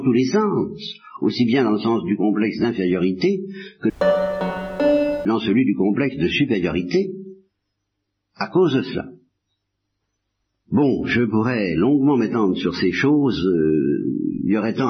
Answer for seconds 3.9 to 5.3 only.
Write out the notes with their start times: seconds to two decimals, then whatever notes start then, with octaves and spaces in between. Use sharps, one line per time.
4.01 F#3 D5
4.41 F#3
4.80 D4